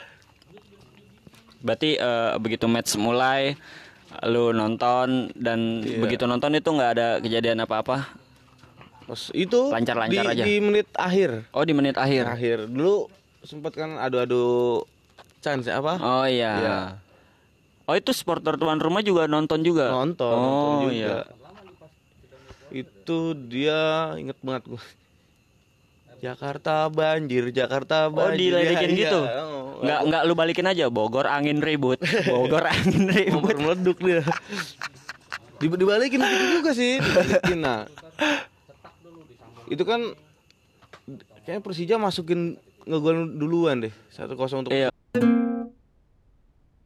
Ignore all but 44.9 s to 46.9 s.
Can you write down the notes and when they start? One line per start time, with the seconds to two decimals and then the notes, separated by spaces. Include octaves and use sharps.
45.15 B3
45.21 A#3 C4